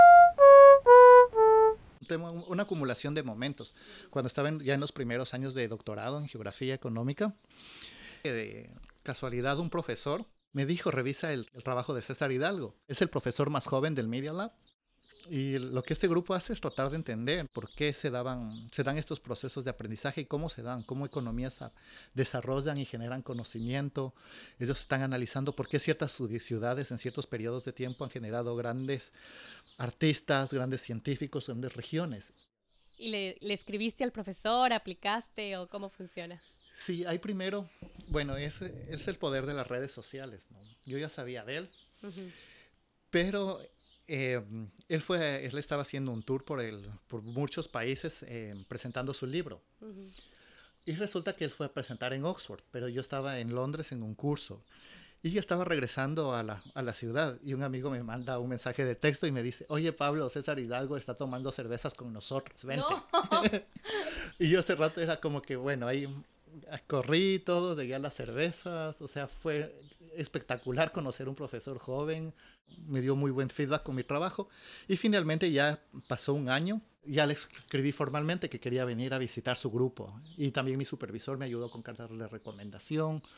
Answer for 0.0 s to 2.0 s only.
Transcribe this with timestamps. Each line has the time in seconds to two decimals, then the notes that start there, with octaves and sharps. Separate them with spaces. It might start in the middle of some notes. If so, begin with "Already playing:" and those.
Already playing: F5
0.40 C#5
0.88 B4
1.36 A4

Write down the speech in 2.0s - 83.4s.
una acumulación de momentos. Cuando estaba ya en los primeros años de doctorado en geografía económica, eh, de casualidad un profesor me dijo, revisa el, el, trabajo de César Hidalgo. Es el profesor más joven del Media Lab. Y lo que este grupo hace es tratar de entender por qué se, daban, se dan estos procesos de aprendizaje y cómo se dan, cómo economías desarrollan y generan conocimiento. Ellos están analizando por qué ciertas ciudades en ciertos periodos de tiempo han generado grandes artistas, grandes científicos, grandes regiones. ¿Y le, escribiste al profesor, aplicaste o cómo funciona? Sí, hay primero, bueno, ese es el poder de las redes sociales, ¿no? Yo ya sabía de él, pero eh, él fue, él estaba haciendo un tour por, el, por muchos países eh, presentando su libro. Y resulta que él fue a presentar en Oxford, pero yo estaba en Londres en un curso. Y yo estaba regresando a la, a la, ciudad y un amigo me manda un mensaje de texto y me dice, oye Pablo, César Hidalgo está tomando cervezas con nosotros, vente. y yo hace rato era como que, bueno, ahí corrí todo, llegué a las cervezas, o sea, fue espectacular conocer un profesor joven, me dio muy buen feedback con mi trabajo y finalmente ya pasó un año, ya le escribí formalmente que quería venir a visitar su grupo y también mi supervisor me ayudó con cartas de recomendación,